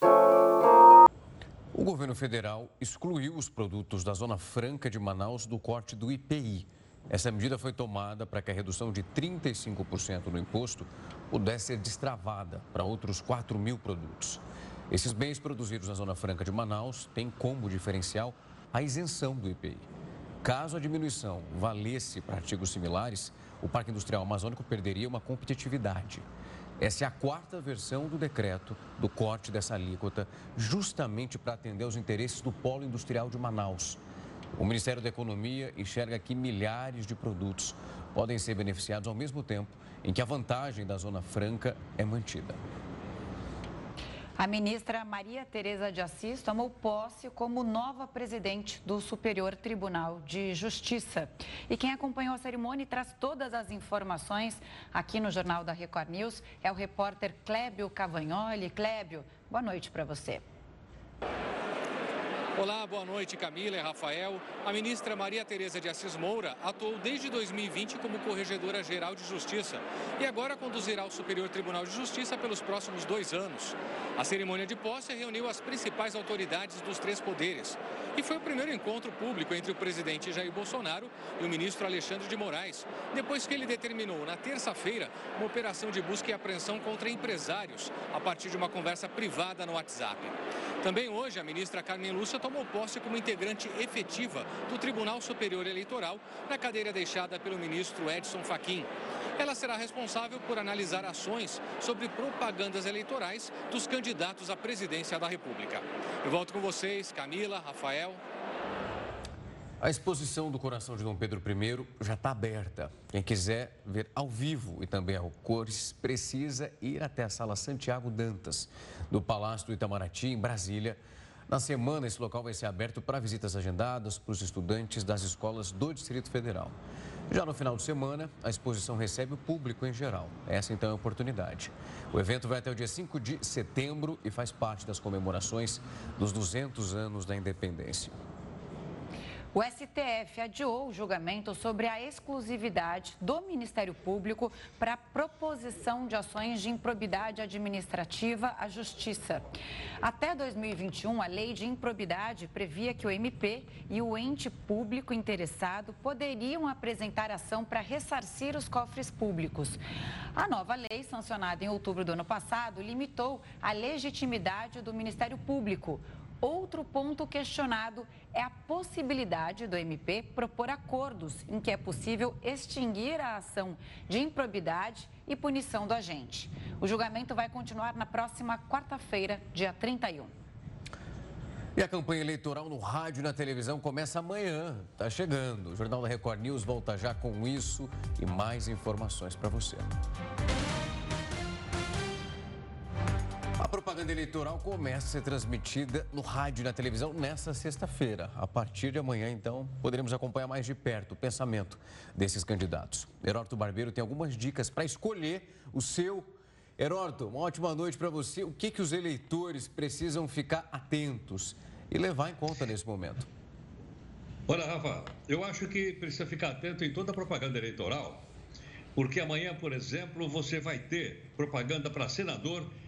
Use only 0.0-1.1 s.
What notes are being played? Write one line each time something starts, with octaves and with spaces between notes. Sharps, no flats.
F3 A3 C#4 C#5
D5
F3 A#3 D#4
D#5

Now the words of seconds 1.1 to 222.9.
O governo federal excluiu os produtos da Zona Franca de Manaus do corte do IPI. Essa medida foi tomada para que a redução de 35% no imposto pudesse ser destravada para outros 4 mil produtos. Esses bens produzidos na Zona Franca de Manaus têm como diferencial a isenção do IPI. Caso a diminuição valesse para artigos similares, o Parque Industrial Amazônico perderia uma competitividade. Essa é a quarta versão do decreto do corte dessa alíquota, justamente para atender aos interesses do polo industrial de Manaus. O Ministério da Economia enxerga que milhares de produtos podem ser beneficiados ao mesmo tempo em que a vantagem da Zona Franca é mantida. A ministra Maria Tereza de Assis tomou posse como nova presidente do Superior Tribunal de Justiça. E quem acompanhou a cerimônia e traz todas as informações aqui no Jornal da Record News é o repórter Clébio Cavagnoli. Clébio, boa noite para você. Olá, boa noite Camila e Rafael. A ministra Maria Tereza de Assis Moura atuou desde 2020 como Corregedora Geral de Justiça e agora conduzirá o Superior Tribunal de Justiça pelos próximos dois anos. A cerimônia de posse reuniu as principais autoridades dos três poderes e foi o primeiro encontro público entre o presidente Jair Bolsonaro e o ministro Alexandre de Moraes, depois que ele determinou na terça-feira uma operação de busca e apreensão contra empresários a partir de uma conversa privada no WhatsApp. Também hoje, a ministra Carmen Lúcia tomou posse como integrante efetiva do Tribunal Superior Eleitoral, na cadeira deixada pelo ministro Edson Fachin. Ela será responsável por analisar ações sobre propagandas eleitorais dos candidatos à presidência da República. Eu volto com vocês, Camila, Rafael. A exposição do coração de Dom Pedro I já está aberta. Quem quiser ver ao vivo e também ao cores precisa ir até a Sala Santiago Dantas, do Palácio do Itamaraty, em Brasília. Na semana, esse local vai ser aberto para visitas agendadas para os estudantes das escolas do Distrito Federal. Já no final de semana, a exposição recebe o público em geral. Essa então é a oportunidade. O evento vai até o dia 5 de setembro e faz parte das comemorações dos 200 anos da independência. O STF adiou o julgamento sobre a exclusividade do Ministério Público para a proposição de ações de improbidade administrativa à Justiça. Até 2021, a lei de improbidade previa que o MP e o ente público interessado poderiam apresentar ação para ressarcir os cofres públicos. A nova lei, sancionada em outubro do ano passado, limitou a legitimidade do Ministério Público. Outro ponto questionado é a possibilidade do MP propor acordos em que é possível extinguir a ação de improbidade e punição do agente. O julgamento vai continuar na próxima quarta-feira, dia 31. E a campanha eleitoral no rádio e na televisão começa amanhã. Está chegando. O Jornal da Record News volta já com isso e mais informações para você. Propaganda eleitoral começa a ser transmitida no rádio e na televisão nesta sexta-feira. A partir de amanhã, então, poderemos acompanhar mais de perto o pensamento desses candidatos. Heródoto Barbeiro tem algumas dicas para escolher o seu. Heródoto, uma ótima noite para você. O que, que os eleitores precisam ficar atentos e levar em conta nesse momento? Olha, Rafa, eu acho que precisa ficar atento em toda a propaganda eleitoral, porque amanhã, por exemplo, você vai ter propaganda para senador